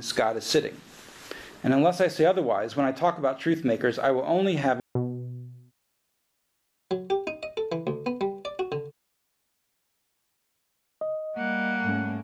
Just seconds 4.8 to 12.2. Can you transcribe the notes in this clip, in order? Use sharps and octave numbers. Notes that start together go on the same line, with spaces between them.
B2
F#3
G4
D#4
D#5
A4
E3
D2
B3
G3
D5
F#4
D3
D#5
G3 A#3 F#5
G#2 A3 C#4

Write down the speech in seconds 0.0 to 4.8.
Scott is sitting. And unless I say otherwise, when I talk about truth makers, I will only have